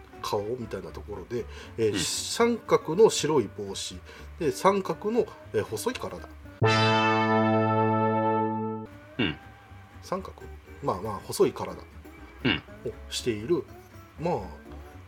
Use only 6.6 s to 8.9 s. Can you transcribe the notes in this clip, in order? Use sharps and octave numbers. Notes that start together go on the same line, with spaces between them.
A2 A4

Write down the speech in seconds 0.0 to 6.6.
顔みたいなところで、えーうん。三角の白い帽子。で三角の、えー細い体。